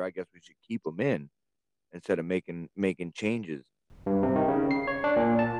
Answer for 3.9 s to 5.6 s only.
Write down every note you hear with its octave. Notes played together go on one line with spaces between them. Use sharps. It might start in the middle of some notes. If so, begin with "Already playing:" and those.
G2
C3
D#3
C#3
C7
C#5
D4
A#2
A5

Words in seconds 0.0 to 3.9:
I guess we should keep them in instead of making making changes.